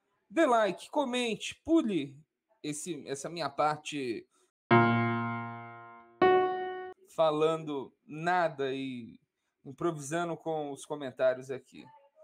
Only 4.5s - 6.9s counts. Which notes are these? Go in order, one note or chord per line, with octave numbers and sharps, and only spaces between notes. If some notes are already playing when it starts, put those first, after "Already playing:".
A#2
F#4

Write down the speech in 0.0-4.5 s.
dê like, comente, pule esse, essa minha parte